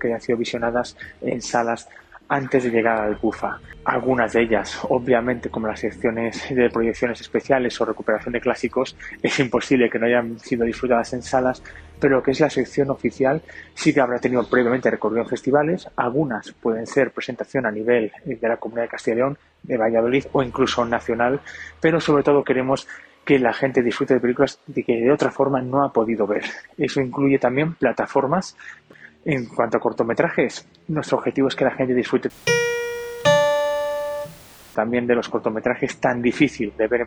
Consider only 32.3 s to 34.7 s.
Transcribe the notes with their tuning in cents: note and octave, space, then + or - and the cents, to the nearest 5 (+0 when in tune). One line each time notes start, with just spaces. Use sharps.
A#4 +35
D4 -10